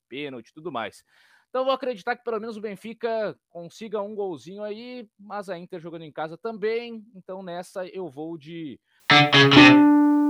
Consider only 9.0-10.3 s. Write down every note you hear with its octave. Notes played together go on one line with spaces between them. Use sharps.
D3
C#3
C#3
C3 D4